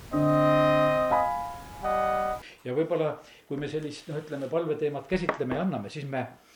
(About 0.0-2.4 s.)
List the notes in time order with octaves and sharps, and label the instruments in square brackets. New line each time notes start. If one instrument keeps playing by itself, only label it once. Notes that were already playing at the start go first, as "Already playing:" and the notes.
[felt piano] D3 [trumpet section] C4 D#5
[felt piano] F5 G#5 B5
[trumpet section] G3 D#5 F#5